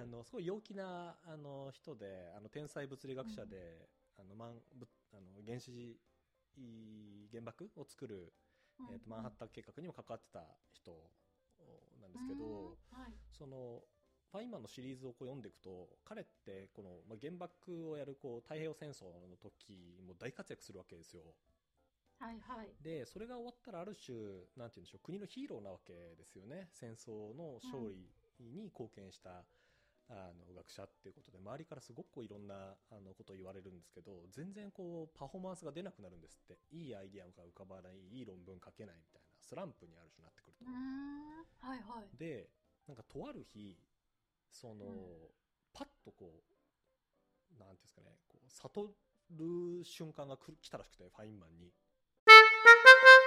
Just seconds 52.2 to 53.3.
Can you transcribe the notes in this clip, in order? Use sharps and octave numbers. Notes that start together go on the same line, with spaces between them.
A4
A#4
C5
C5